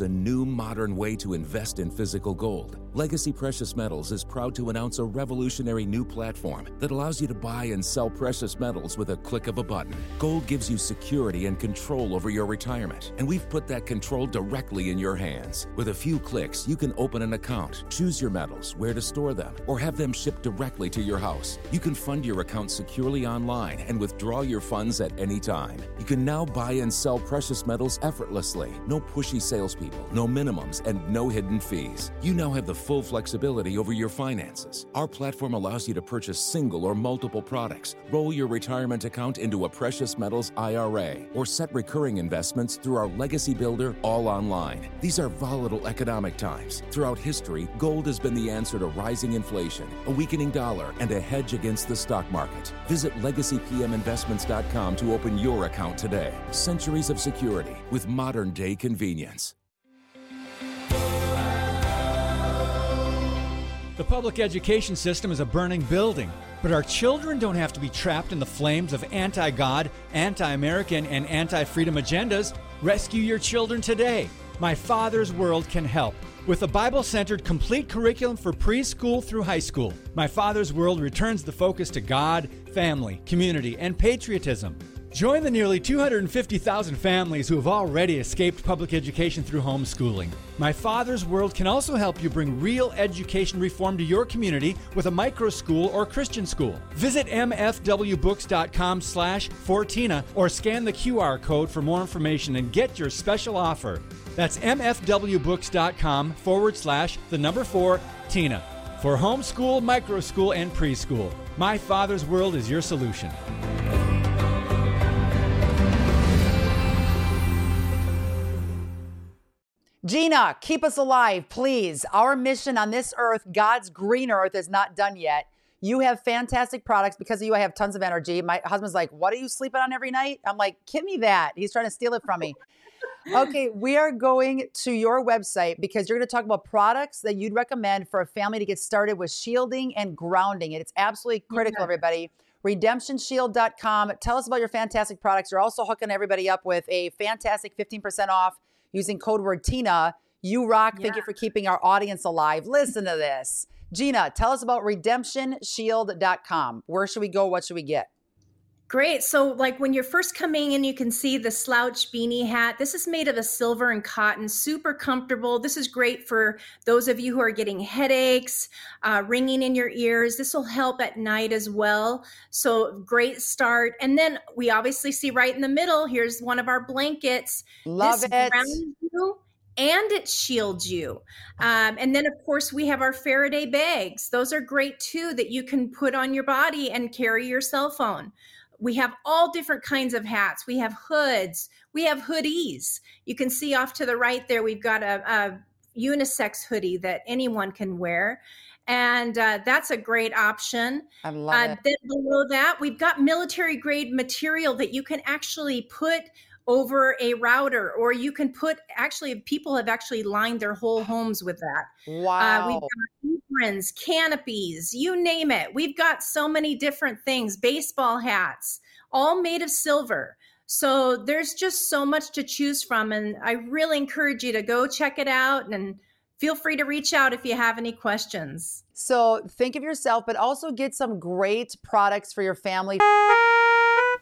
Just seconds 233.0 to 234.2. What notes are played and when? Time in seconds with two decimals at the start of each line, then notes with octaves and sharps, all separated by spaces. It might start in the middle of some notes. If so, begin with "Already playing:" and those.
Already playing: G#4
233.29 A#4
233.97 B4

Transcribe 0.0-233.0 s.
a new modern way to invest in physical gold? Legacy Precious Metals is proud to announce a revolutionary new platform that allows you to buy and sell precious metals with a click of a button. Gold gives you security and control over your retirement, and we've put that control directly in your hands. With a few clicks, you can open an account, choose your metals, where to store them, or have them shipped directly to your house. You can fund your account securely online and withdraw your funds at any time. You can now buy and sell precious metals effortlessly no pushy salespeople, no minimums, and no hidden fees. You now have the full flexibility over your finances. Our platform allows you to purchase single or multiple products, roll your retirement account into a precious metals IRA, or set recurring investments through our Legacy Builder all online. These are volatile economic times. Throughout history, gold has been the answer to rising inflation, a weakening dollar, and a hedge against the stock market. Visit legacypminvestments.com to open your account today. Centuries of security with modern day convenience. The public education system is a burning building, but our children don't have to be trapped in the flames of anti God, anti American, and anti freedom agendas. Rescue your children today. My Father's World can help. With a Bible centered complete curriculum for preschool through high school, My Father's World returns the focus to God, family, community, and patriotism. Join the nearly 250,000 families who have already escaped public education through homeschooling. My Father's World can also help you bring real education reform to your community with a micro school or Christian school. Visit mfwbooks.com slash Fortina or scan the QR code for more information and get your special offer. That's mfwbooks.com forward slash the number four Tina. For homeschool, micro school, and preschool, My Father's World is your solution. Gina, keep us alive, please. Our mission on this earth, God's green earth, is not done yet. You have fantastic products. Because of you, I have tons of energy. My husband's like, What are you sleeping on every night? I'm like, Give me that. He's trying to steal it from me. okay, we are going to your website because you're going to talk about products that you'd recommend for a family to get started with shielding and grounding. And it's absolutely critical, yeah. everybody. Redemptionshield.com. Tell us about your fantastic products. You're also hooking everybody up with a fantastic 15% off using code word Tina. You rock. Yeah. Thank you for keeping our audience alive. Listen to this. Gina, tell us about redemptionshield.com. Where should we go? What should we get? Great. So, like when you're first coming in, you can see the slouch beanie hat. This is made of a silver and cotton, super comfortable. This is great for those of you who are getting headaches, uh, ringing in your ears. This will help at night as well. So, great start. And then we obviously see right in the middle, here's one of our blankets. Love this it. You and it shields you. Um, and then, of course, we have our Faraday bags. Those are great too that you can put on your body and carry your cell phone we have all different kinds of hats. We have hoods. We have hoodies. You can see off to the right there, we've got a, a unisex hoodie that anyone can wear. and uh, that's a great option. I love Uh, it. then below that, we've got military grade material that you can actually put over a router, or you can put. Actually, people have actually lined their whole homes with that. Wow. Uh, we've got aprons, canopies, you name it. We've got so many different things. Baseball hats, all made of silver. So there's just so much to choose from, and I really encourage you to go check it out and feel free to reach out if you have any questions. So think of yourself, but also get some great products for your family,